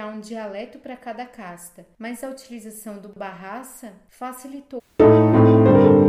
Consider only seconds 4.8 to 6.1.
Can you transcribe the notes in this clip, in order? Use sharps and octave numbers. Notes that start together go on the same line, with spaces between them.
A2 A3 D#4 A4
A2 A3 C4 D#4
G2 D3 G3 C4 C5
A#4
A4